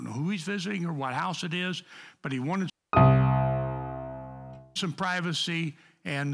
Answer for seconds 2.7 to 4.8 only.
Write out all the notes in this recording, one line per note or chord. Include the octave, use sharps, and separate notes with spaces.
C2 D#6